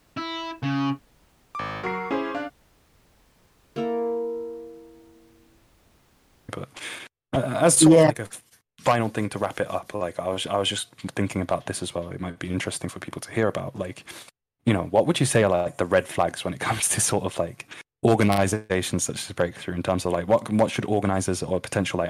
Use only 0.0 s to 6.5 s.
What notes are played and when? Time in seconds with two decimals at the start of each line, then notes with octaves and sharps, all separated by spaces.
0.17 E4
0.63 C#3
1.55 G#1 D6
1.83 F#3 F#4 A#4 C#6 C7
2.11 C#4 E4 G#4 C5
2.35 D4 F5 F#6
3.76 A#3 E4 A4 A#4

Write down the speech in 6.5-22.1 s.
But uh, as sort yeah. of like a final thing to wrap it up, like I was I was just thinking about this as well. It might be interesting for people to hear about. Like, you know, what would you say are like the red flags when it comes to sort of like organizations such as breakthrough in terms of like what what should organizers or potential like